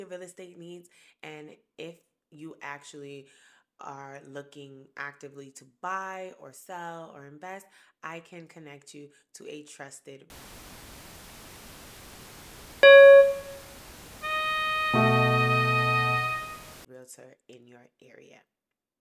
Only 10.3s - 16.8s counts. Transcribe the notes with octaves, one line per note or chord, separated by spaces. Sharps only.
C#5
D#5
B2 A3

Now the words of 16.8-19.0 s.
realtor in your area.